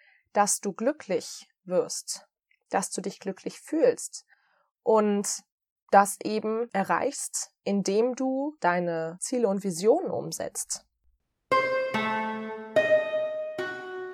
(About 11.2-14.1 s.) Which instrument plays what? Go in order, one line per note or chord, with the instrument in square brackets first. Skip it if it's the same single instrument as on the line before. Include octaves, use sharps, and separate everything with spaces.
[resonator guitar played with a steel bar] C5
A3
D#5
F#4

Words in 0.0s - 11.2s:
dass du glücklich wirst, dass du dich glücklich fühlst und das eben erreichst, indem du deine Ziele und Visionen umsetzt.